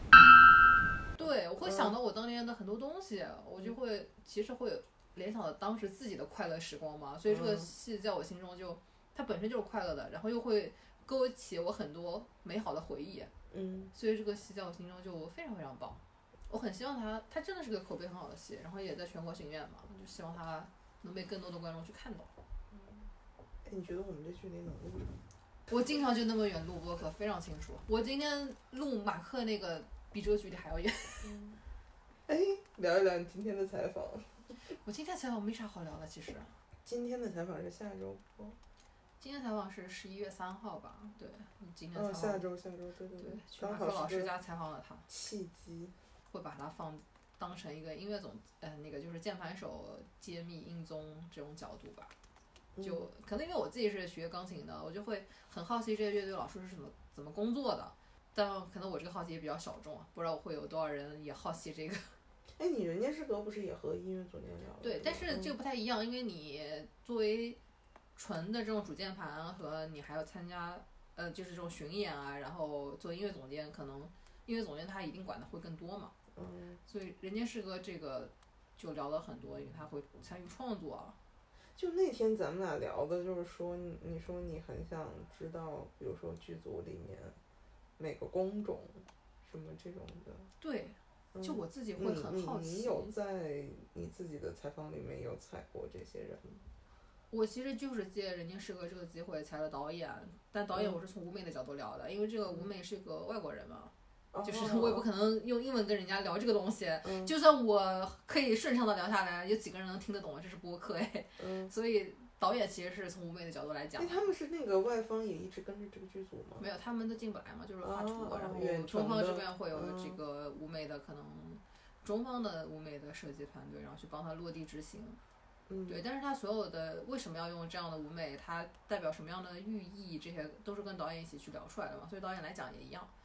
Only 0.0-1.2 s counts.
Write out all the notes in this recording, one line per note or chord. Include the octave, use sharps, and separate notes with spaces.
E6 F6 G6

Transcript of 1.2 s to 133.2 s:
对，我会想到我当年的很多东西，我就会其实会联想到当时自己的快乐时光嘛。所以这个戏在我心中就它本身就是快乐的，然后又会勾起我很多美好的回忆。嗯。所以这个戏在我心中就非常非常棒。我很希望他，他真的是个口碑很好的戏，然后也在全国巡演嘛，就希望他能被更多的观众去看到。嗯，哎，你觉得我们这距离能录上？我经常就那么远录播客，非常清楚。我今天录马克那个比这个距离还要远。哎，聊一聊你今天的采访。我今天采访没啥好聊的，其实。今天的采访是下周播。今天采访是十一月三号吧？对，今天采访。下周，下周，对对对。去马克老师家采访了他。契机。会把它放当成一个音乐总，呃，那个就是键盘手揭秘音综这种角度吧。就可能因为我自己是学钢琴的，我就会很好奇这些乐队老师是怎么怎么工作的。但可能我这个好奇也比较小众啊，不知道会有多少人也好奇这个。哎，你人间失格不是也和音乐总监聊？对，但是这个不太一样，因为你作为纯的这种主键盘和你还要参加，呃，就是这种巡演啊，然后做音乐总监，可能音乐总监他一定管的会更多嘛。嗯，所以人间失格这个就聊了很多，因为他会参与创作。就那天咱们俩聊的，就是说，你说你很想知道，比如说剧组里面每个工种什么这种的。对，就我自己会很好奇。你有在你自己的采访里面有采过这些人吗？我其实就是借人间失格这个机会采了导演，但导演我是从舞美的角度聊的，因为这个舞美是个外国人嘛。就是我也不可能用英文跟人家聊这个东西，就算我可以顺畅的聊下来，有几个人能听得懂？这是播客哎，所以导演其实是从舞美的角度来讲。他们是那个外方也一直跟着这个剧组吗？没有，他们都进不来嘛，就是画图，然后中方这边会有这个舞美的可能，中方的舞美的设计团队，然后去帮他落地执行。嗯，对，但是他所有的为什么要用这样的舞美，它代表什么样的寓意，这些都是跟导演一起去聊出来的嘛，所以导演来讲也一样，